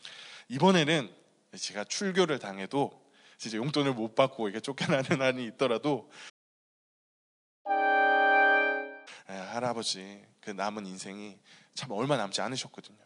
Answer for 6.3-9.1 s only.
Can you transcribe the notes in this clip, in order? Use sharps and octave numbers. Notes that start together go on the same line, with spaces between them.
C#4 D#4 G#4 D5 G5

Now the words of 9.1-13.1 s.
에, 할아버지 그 남은 인생이 참 얼마 남지 않으셨거든요.